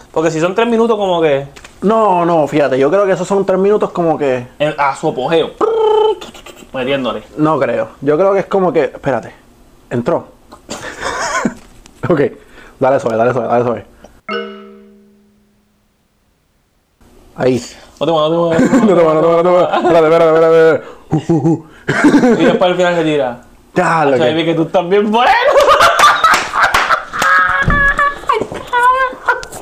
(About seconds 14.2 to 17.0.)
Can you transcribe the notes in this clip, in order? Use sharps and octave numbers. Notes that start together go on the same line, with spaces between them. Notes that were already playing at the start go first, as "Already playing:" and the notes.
G#3 G4 A#4